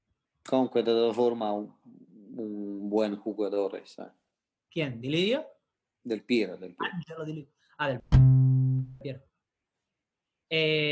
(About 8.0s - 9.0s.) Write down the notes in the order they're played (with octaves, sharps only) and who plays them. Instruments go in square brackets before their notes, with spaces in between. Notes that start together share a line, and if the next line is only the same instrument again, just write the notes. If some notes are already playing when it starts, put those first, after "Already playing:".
[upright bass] C3 C4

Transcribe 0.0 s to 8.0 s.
Comunque te lo forma un, un buon giocatore, sai. ¿Quién? ¿Dilivio? Del Piero, del Piero. Dilivio. Ah, del